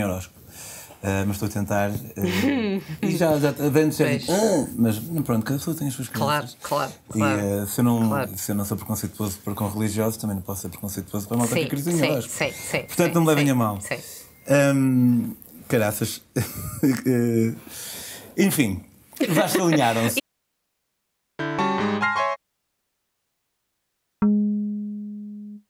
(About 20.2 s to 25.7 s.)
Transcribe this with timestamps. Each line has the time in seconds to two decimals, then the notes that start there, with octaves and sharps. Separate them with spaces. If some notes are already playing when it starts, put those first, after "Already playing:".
21.39 D3 E4 G6
21.59 G3 C#4 F#4 A5 C#6
21.78 G#2 G3 G#3
22.01 G#5 A5 C6 F6 A#6 C7
22.16 C#5 E5 G#5 C6 C#6
24.22 G#3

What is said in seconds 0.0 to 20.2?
horóscopo. Ah, mas estou a tentar. ah, e já, já antes já Pois. digo, ah, mas pronto, cada pessoa tem as suas Claro, crenças. claro, E claro. ah, se, eu não, Claro. se eu não sou preconceituoso para com religiosos, também não posso ser preconceituoso para malta que acredita em sim, horóscopo. sim, sim, Portanto, sim, não me levem sim, a mal. sim. Hum, caraças. Enfim. Astros alinharam-se.